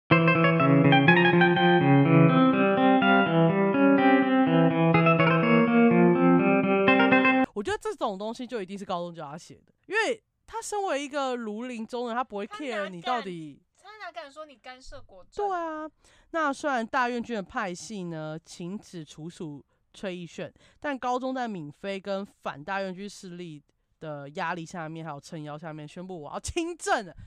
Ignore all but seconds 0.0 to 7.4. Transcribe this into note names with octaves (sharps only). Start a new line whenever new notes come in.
E3 C5
C5
E3
C#5
C#3 E5
C#3
G5
F3 G#5
A#5
G#5
F3
G5
F3 G5
C#3
E3
C4
G3
C4
G3 F5
E3
G3
C#4
C4 G4
C4
E3
E3
E3 G#4
E5
E3 C#5
A#4
C5
A#3 C#5
A#3
F3
C4
G3
G3
C4 C5
A#4
C4 C5
C5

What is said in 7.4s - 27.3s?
我觉得这种东西就一定是高中教他写的，因为他身为一个庐陵中人，他不会 care 你到底。他哪敢说你干涉国政？对啊，那虽然大院军的派系呢，请止处属崔义炫，但高中在闵妃跟反大院军势力。的压力下面，还有撑腰下面，宣布我要亲政了。